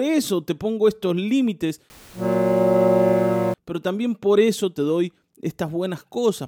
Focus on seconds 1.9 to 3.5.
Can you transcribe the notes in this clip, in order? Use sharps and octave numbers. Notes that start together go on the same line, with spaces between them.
A#2 F#3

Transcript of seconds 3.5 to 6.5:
pero también por eso te doy estas buenas cosas,